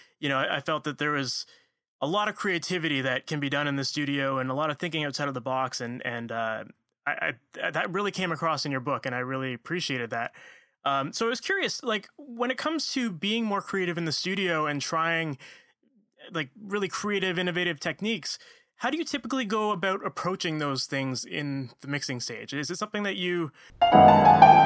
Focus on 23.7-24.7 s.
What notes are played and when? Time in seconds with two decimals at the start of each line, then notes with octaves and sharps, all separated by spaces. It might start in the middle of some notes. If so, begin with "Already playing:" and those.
23.81 F5
23.92 F#2 D#3 G#3 B3 E4 F#5
24.08 A5
24.25 G#5
24.42 G5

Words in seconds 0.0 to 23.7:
you know, I, I felt that there was, a lot of creativity that can be done in the studio and a lot of thinking outside of the box and and uh, I, I, that really came across in your book and I really appreciated that. Um, so I was curious, like when it comes to being more creative in the studio and trying like really creative, innovative techniques, how do you typically go about approaching those things in the mixing stage? Is it something that you